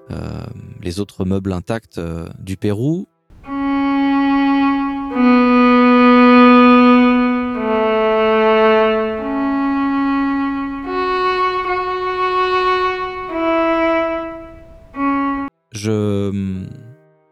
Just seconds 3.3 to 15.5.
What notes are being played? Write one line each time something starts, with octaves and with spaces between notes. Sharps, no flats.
C#4
B3
A3
C#4
F#4
F#4
E4
C#4